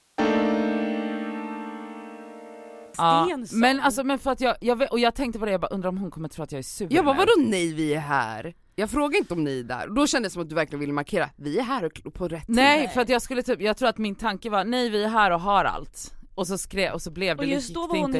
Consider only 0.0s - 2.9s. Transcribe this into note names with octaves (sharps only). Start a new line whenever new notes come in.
A3 A#3 D4 D#4 A4 G5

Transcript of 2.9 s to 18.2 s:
ja, men alltså men för att jag, jag och jag tänkte på det, jag bara undrar om hon kommer tro att jag är sur Jag bara vadå nej vi är här? Jag frågar inte om ni är där, och då kändes det som att du verkligen ville markera, vi är här och på rätt Nej tid. för att jag skulle typ, jag tror att min tanke var nej vi är här och har allt. Och så skrev, och så blev det, och just gick då det var hon inte